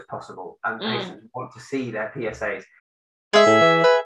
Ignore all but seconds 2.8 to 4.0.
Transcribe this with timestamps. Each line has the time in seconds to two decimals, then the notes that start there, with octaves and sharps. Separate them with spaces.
3.33 G#3 G#4 E5
3.46 A2
3.61 E3
3.84 B4